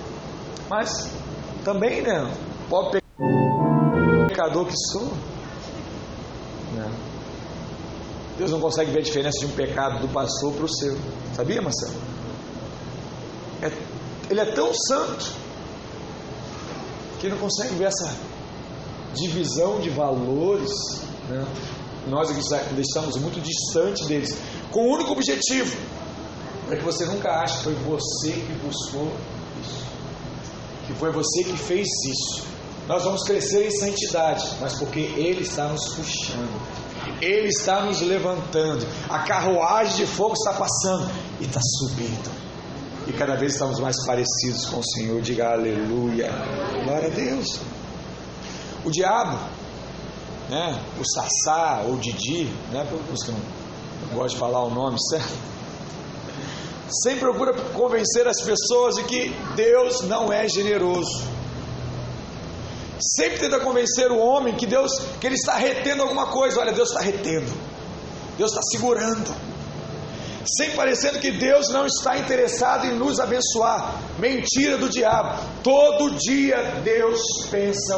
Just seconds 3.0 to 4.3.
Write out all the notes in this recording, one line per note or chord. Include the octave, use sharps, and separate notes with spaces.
A#1 C#3 G3 F#4 C5 A5
D3 D#3 A#3 C4 E4
E2 A#2 A#4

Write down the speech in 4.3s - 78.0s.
pecador que sou. Né? Deus não consegue ver a diferença de um pecado do pastor para o seu. Sabia, Marcelo? É, ele é tão santo que não consegue ver essa divisão de valores. Né? Nós estamos muito distante deles, com o único objetivo, para que você nunca ache que foi você que buscou isso, que foi você que fez isso. Nós vamos crescer em santidade, mas porque Ele está nos puxando, Ele está nos levantando, a carruagem de fogo está passando e está subindo, e cada vez estamos mais parecidos com o Senhor. Diga aleluia, glória a Deus. O diabo, né? o Sassá ou Didi, né? para os que não, não gostam de falar o nome certo, sempre procura convencer as pessoas de que Deus não é generoso. Sempre tenta convencer o homem que Deus, que ele está retendo alguma coisa. Olha, Deus está retendo. Deus está segurando. Sempre parecendo que Deus não está interessado em nos abençoar. Mentira do diabo. Todo dia Deus pensa